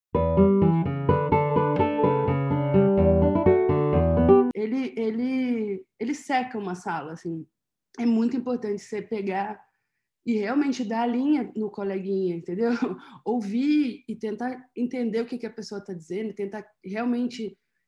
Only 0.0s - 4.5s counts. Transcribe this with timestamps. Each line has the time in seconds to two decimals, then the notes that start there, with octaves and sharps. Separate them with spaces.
0.15 E2 B4
0.37 G3
0.62 E3
0.85 C#3
1.09 D3 B4
1.32 D3 A4
1.56 D4 B4
1.79 A3 A4
2.03 C#3 B4
2.28 C#3
2.50 D4
2.74 G3
2.97 E2
3.22 D4
3.35 E4
3.46 A3 F#4
3.69 D3
3.93 E2
4.17 B3
4.29 G4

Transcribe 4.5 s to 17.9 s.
Ele, ele, ele seca uma sala, assim. É muito importante você pegar e realmente dar a linha no coleguinha, entendeu? Ouvir e tentar entender o que, que a pessoa está dizendo, tentar realmente